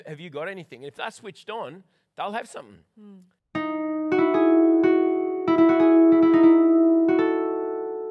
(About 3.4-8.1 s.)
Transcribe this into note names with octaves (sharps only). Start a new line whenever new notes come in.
D#4
F#4
E4
G#4
F#4
E4
E4
F#4
G#4
E4
E4
D#4
E4
F#4
A4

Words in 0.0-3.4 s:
have you got anything?" And if they're switched on, they'll have something. Hmm.